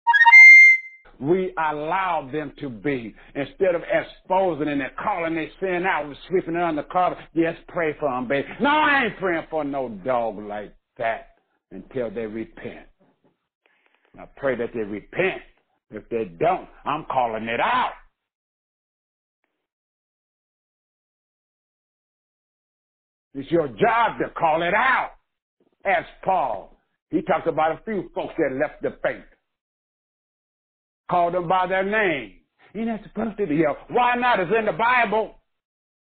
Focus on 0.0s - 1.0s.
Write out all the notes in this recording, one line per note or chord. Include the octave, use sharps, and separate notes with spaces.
A#5
G#6
A#6
A#5
C7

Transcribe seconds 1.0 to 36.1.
we allow them to be. Instead of exposing and calling their sin out, we're sweeping it under the carpet. Yes, pray for them, baby. No, I ain't praying for no dog like that until they repent. I pray that they repent. If they don't, I'm calling it out. It's your job to call it out. As Paul. He talked about a few folks that left the faith. Called them by their name. You're not supposed to be here. Why not? It's in the Bible.